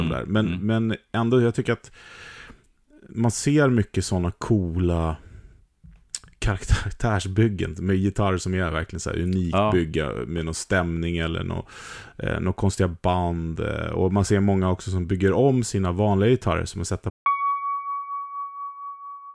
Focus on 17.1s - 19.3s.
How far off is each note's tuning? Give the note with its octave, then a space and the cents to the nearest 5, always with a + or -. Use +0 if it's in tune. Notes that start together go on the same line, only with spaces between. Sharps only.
C#6 +30